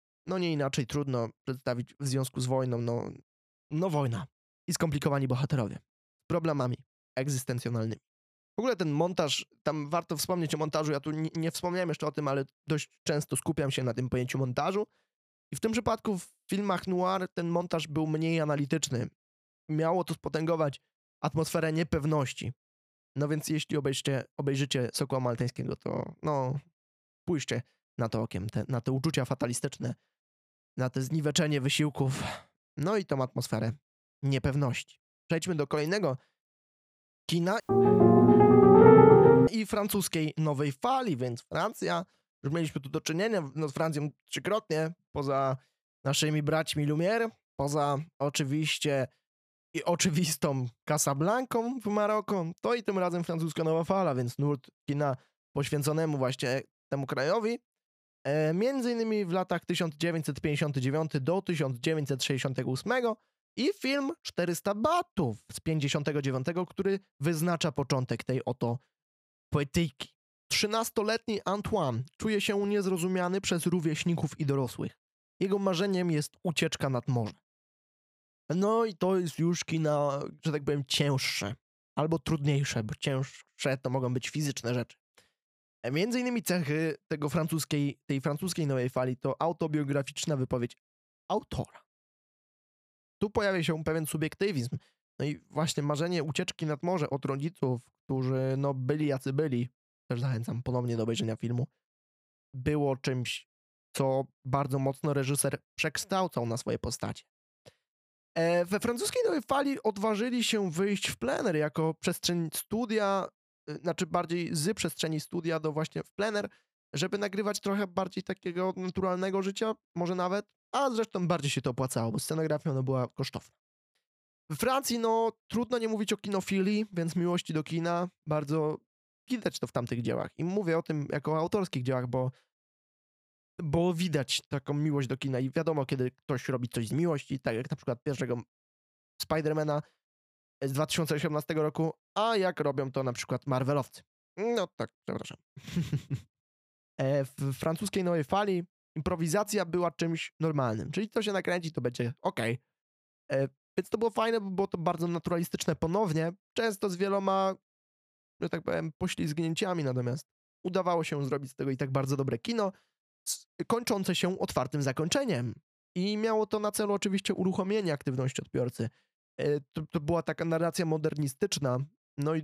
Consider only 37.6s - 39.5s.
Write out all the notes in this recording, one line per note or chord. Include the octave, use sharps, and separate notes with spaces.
A#2 G4
F#3 G#4
A#2 F4
B2 F#4
G#4
B2
G#4
B2 G4
F#3 G4
A4
C3 A#4
A4
D#3 G#4
F3 G4
C3 A#4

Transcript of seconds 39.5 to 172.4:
i francuskiej nowej fali, więc Francja, już mieliśmy tu do czynienia no, z Francją trzykrotnie, poza naszymi braćmi Lumière, poza oczywiście i oczywistą Casablanką w Maroko, to i tym razem francuska nowa fala, więc nurt kina poświęconemu właśnie temu krajowi. E, między innymi w latach 1959 do 1968 i film 400 batów z 59, który wyznacza początek tej oto poetyki. Trzynastoletni Antoine czuje się niezrozumiany przez rówieśników i dorosłych. Jego marzeniem jest ucieczka nad morze. No i to jest już kina, że tak powiem, cięższe albo trudniejsze, bo cięższe to mogą być fizyczne rzeczy. E, między innymi cechy tego francuskiej, tej francuskiej nowej fali to autobiograficzna wypowiedź autora. Tu pojawia się pewien subiektywizm. No i właśnie marzenie ucieczki nad morze od rodziców, którzy no byli jacy byli, też zachęcam ponownie do obejrzenia filmu, było czymś, co bardzo mocno reżyser przekształcał na swoje postacie. E, we francuskiej nowej fali odważyli się wyjść w plener jako przestrzeń studia, y, znaczy bardziej z przestrzeni studia do właśnie w plener, żeby nagrywać trochę bardziej takiego naturalnego życia, może nawet, a zresztą bardziej się to opłacało, bo scenografia ona była kosztowna. W Francji, no, trudno nie mówić o kinofilii, więc miłości do kina bardzo widać to w tamtych dziełach. I mówię o tym jako o autorskich dziełach, bo bo widać taką miłość do kina i wiadomo, kiedy ktoś robi coś z miłości, tak jak na przykład pierwszego Spidermana z 2018 roku, a jak robią to na przykład Marvelowcy. No tak, przepraszam. E, w francuskiej nowej fali improwizacja była czymś normalnym, czyli to się nakręci, to będzie ok. Więc to było fajne, bo było to bardzo naturalistyczne ponownie, często z wieloma, że tak powiem, poślizgnięciami, natomiast udawało się zrobić z tego i tak bardzo dobre kino, kończące się otwartym zakończeniem. I miało to na celu oczywiście uruchomienie aktywności odbiorcy. E, to, to była taka narracja modernistyczna, no i